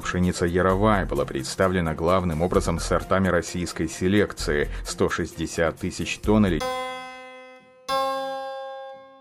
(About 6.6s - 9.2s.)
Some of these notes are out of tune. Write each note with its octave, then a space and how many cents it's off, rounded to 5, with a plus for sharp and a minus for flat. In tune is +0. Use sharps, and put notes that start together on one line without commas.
C4 -35
C4 +45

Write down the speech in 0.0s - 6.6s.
пшеница яровая была представлена главным образом сортами российской селекции– 160 тысяч тонн или